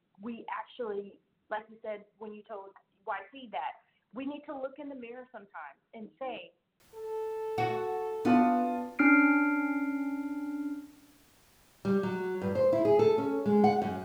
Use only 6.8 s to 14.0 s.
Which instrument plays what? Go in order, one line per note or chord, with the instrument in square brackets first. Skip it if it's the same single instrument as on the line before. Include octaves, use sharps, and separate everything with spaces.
[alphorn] A4
[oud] F#4
[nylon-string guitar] B3 [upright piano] D4 F4 A5
[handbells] C#4 D4 F6 C7 D7
[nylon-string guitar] G3
F#3
G2
C5
E4
G#4
A4
C#4
G#3
F#5
F#2